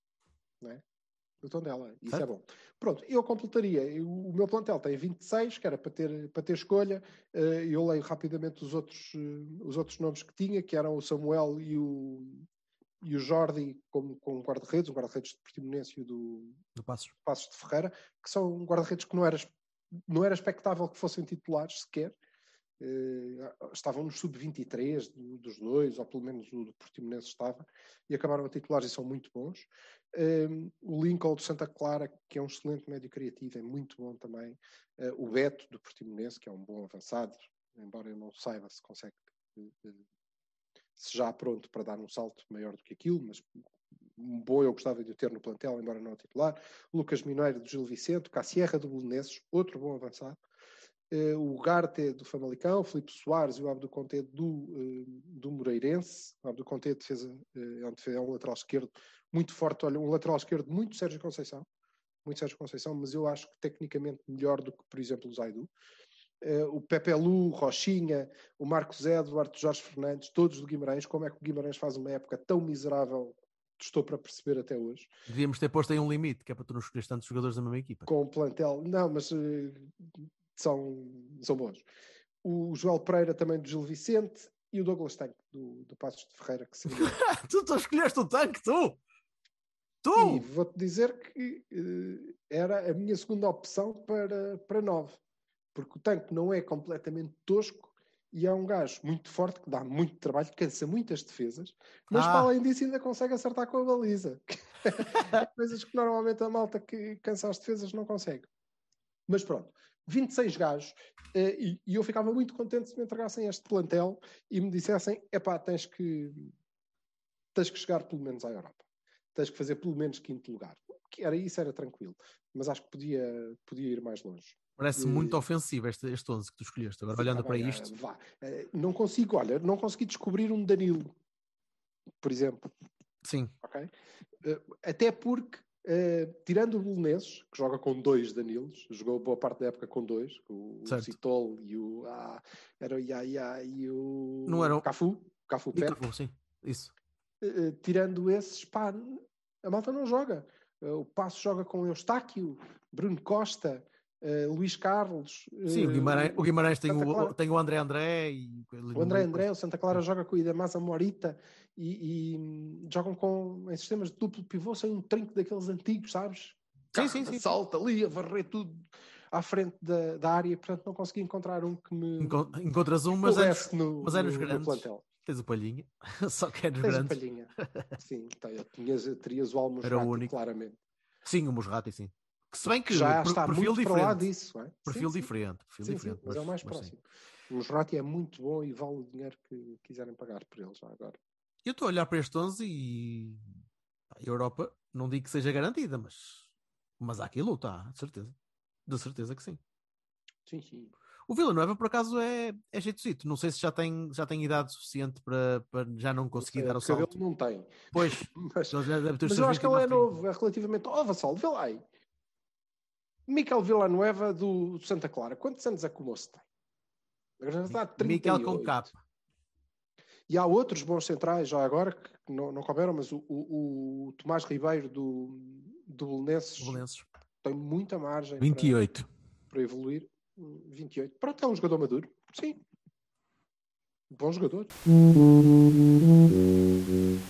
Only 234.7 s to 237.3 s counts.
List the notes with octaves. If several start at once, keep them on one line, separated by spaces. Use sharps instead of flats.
E3
D3
D3
D3
E3
F#2
F#2